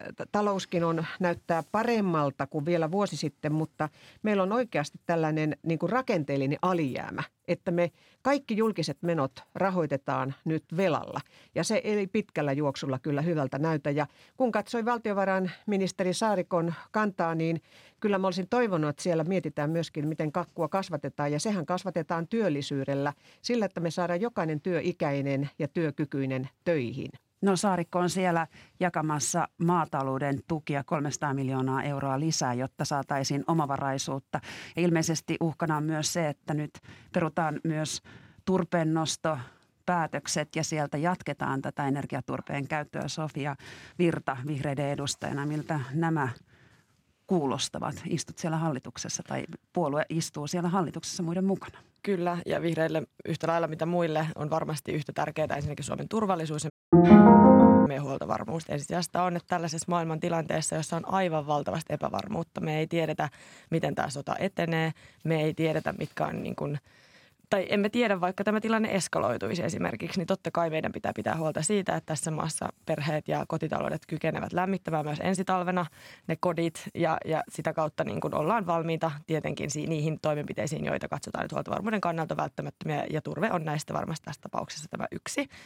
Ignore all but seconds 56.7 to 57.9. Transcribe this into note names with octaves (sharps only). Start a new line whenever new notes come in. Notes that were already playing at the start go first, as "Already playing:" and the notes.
F3
G#3
A#3
C4
A#3